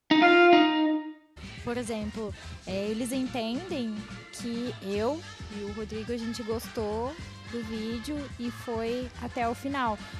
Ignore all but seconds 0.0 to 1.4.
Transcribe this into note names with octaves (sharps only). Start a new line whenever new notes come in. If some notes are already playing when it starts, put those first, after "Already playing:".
D#4
F4 F5
D#4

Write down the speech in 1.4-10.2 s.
Por exemplo, é, eles entendem que eu e o Rodrigo a gente gostou do vídeo e foi até o final,